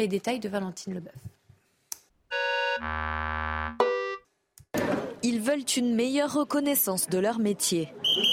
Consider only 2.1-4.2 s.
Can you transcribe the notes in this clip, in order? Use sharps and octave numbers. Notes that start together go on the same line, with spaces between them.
B4 C#5 A#5
D#2
G4 B4